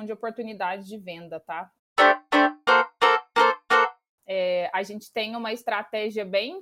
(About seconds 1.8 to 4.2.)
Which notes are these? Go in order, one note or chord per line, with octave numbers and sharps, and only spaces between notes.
A3 D4 G4 C5
A3 D4 G4 C5
A#3 F#4 A4 C5
A#3 F#4 A4 C5
A#3 F#4 A4 C5
A#3 F#4 A4 C5